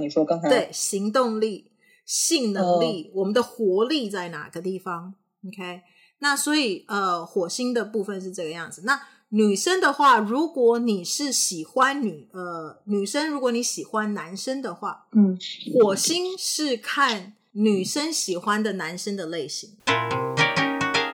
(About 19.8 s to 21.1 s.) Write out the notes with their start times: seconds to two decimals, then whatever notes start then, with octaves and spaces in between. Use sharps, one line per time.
19.87 A#2 E4 F4 F#5 A5
20.11 C3
20.37 A#3 D#4 G4 A#4 C#5 D5
20.56 C#4 D#4 G4 A#4
20.81 F#4
20.94 G4 G#4 A#4 F5 A5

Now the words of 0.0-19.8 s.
你说刚才对行动力、性能力，嗯、我们的活力在哪个地方？OK，那所以呃，火星的部分是这个样子。那女生的话，如果你是喜欢女呃女生，如果你喜欢男生的话，嗯，火星是看女生喜欢的男生的类型。